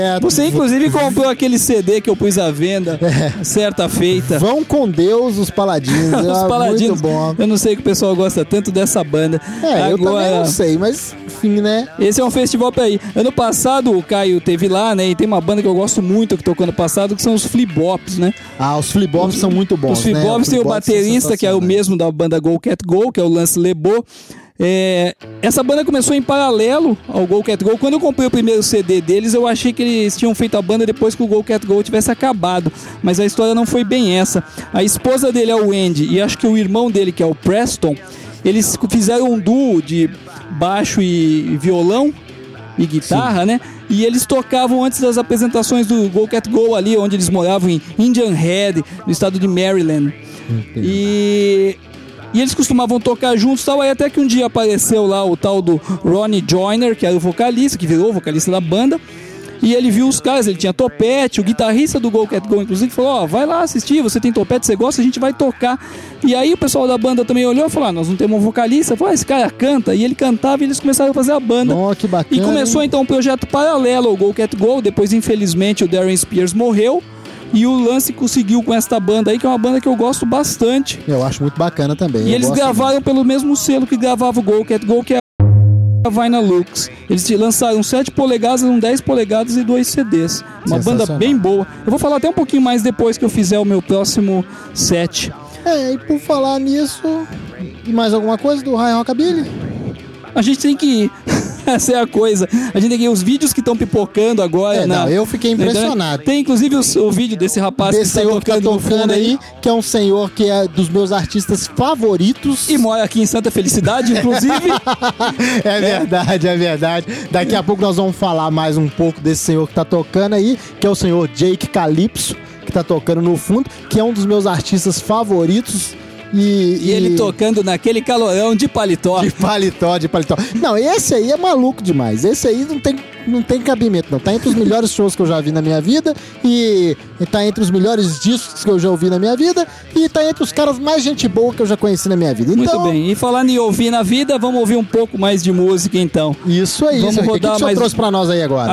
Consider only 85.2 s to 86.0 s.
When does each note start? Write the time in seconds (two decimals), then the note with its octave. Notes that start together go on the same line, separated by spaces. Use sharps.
85.40 G#2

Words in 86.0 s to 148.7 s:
a Vinyl Lux. Eles lançaram 7 polegadas, um 10 polegadas e dois CDs. Uma banda bem boa. Eu vou falar até um pouquinho mais depois que eu fizer o meu próximo set. É, e por falar nisso, e mais alguma coisa do High Rockabilly? A gente tem que ir. Essa é a coisa. A gente tem que. Os vídeos que estão pipocando agora. É, na- não, eu fiquei impressionado. Tem inclusive o, o vídeo desse rapaz Desse que senhor está que tá tocando no fundo tocando aí. que é um senhor que é dos meus artistas favoritos. E mora aqui em Santa Felicidade, inclusive. É verdade, é verdade. Daqui a pouco nós vamos falar mais um pouco desse senhor que tá tocando aí, que é o senhor Jake Calypso, que tá tocando no fundo, que é um dos meus artistas favoritos. E, e ele tocando naquele calorão de paletó. De paletó, de paletó. Não, esse aí é maluco demais. Esse aí não tem não tem cabimento, não. Tá entre os melhores shows que eu já vi na minha vida e, e tá entre os melhores discos que eu já ouvi na minha vida e tá entre os caras mais gente boa que eu já conheci na minha vida. Muito Então, bem. E falando em ouvir na vida, vamos ouvir um pouco mais de música então. isso aí. Vamos isso aí. O que, rodar que mais- trouxe pra nós aí agora?